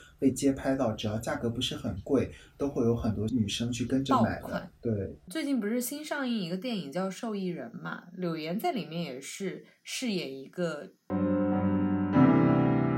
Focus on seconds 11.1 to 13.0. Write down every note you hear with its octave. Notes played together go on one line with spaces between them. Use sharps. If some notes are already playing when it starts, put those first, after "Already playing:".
Already playing: G2 F#3 C5
G2 F#3
D2 C3 E3 G3